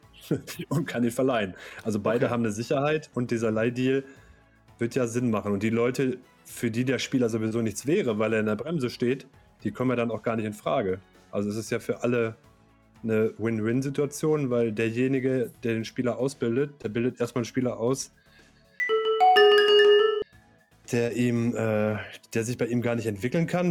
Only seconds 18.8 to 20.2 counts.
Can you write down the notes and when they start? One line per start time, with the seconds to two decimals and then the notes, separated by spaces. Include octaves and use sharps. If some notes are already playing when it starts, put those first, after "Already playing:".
Already playing: B6
18.89 A4
19.05 A4
19.20 F#5
19.36 G#4 A6
19.52 G#4
19.58 G#6
19.68 G#4
19.79 A6
19.85 G#4
19.99 A4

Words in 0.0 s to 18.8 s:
und kann ihn verleihen. Also beide okay. haben eine Sicherheit und dieser Leihdeal wird ja Sinn machen. Und die Leute, für die der Spieler sowieso nichts wäre, weil er in der Bremse steht, die kommen ja dann auch gar nicht in Frage. Also es ist ja für alle eine Win-Win-Situation, weil derjenige, der den Spieler ausbildet, der bildet erstmal einen Spieler aus,